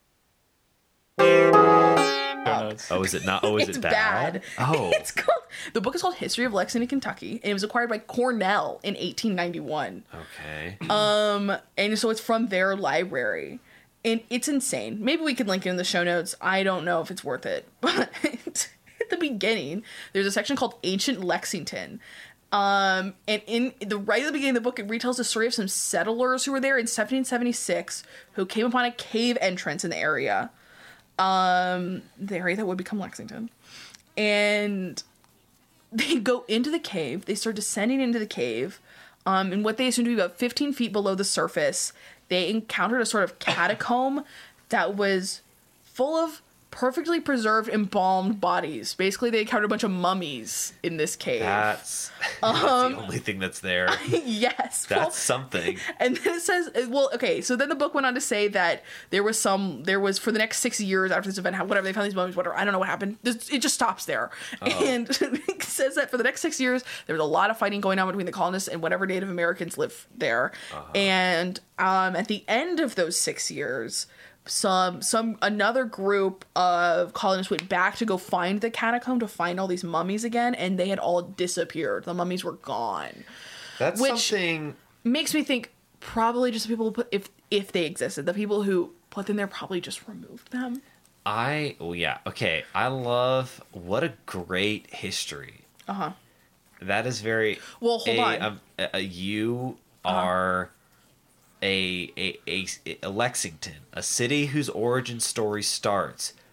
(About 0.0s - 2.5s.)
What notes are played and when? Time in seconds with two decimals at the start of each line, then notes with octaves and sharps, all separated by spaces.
1.19 E3 G3 G4 C5
1.53 F#2 G#4
1.97 C#4 G5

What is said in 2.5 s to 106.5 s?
show notes. Oh, is it not? Oh, is it's it bad? bad. Oh, It's called the book is called History of Lexington, Kentucky, and it was acquired by Cornell in 1891. okay. Um, and so it's from their library. And it's insane. Maybe we can link it in the show notes. I don't know if it's worth it. But at the beginning, there's a section called Ancient Lexington. Um, and in the right at the beginning of the book, it retells the story of some settlers who were there in 1776 who came upon a cave entrance in the area. Um, the area that would become Lexington. And they go into the cave. They start descending into the cave. Um, and what they assume to be about 15 feet below the surface, they encountered a sort of catacomb that was full of perfectly preserved embalmed bodies. Basically, they encountered a bunch of mummies in this cave. That's, that's Um, the only thing that's there. yes. well, That's something. and then it says, well, okay. So then the book went on to say that there was some, there was for the next six years after this event, whatever they found these mummies, whatever. I don't know what happened. It just stops there, and it says that for the next six years there was a lot of fighting going on between the colonists and whatever Native Americans live there, and um, at the end of those six years. Some some another group of colonists went back to go find the catacomb to find all these mummies again, and they had all disappeared. The mummies were gone That's Which- something. makes me think probably just the people put if if they existed the people who put them there probably just removed them I well, yeah. Okay. I love what a great history. uh-huh That is very Well, hold a, on. um, a- a- you are a, a, a a Lexington, a city whose origin story starts